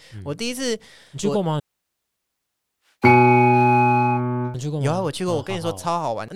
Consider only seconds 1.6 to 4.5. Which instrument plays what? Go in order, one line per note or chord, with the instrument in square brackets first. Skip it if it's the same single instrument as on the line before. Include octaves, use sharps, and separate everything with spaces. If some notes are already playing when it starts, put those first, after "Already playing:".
[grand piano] B2 C#7 [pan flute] G#5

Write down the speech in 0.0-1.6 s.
嗯我第一次你去过吗？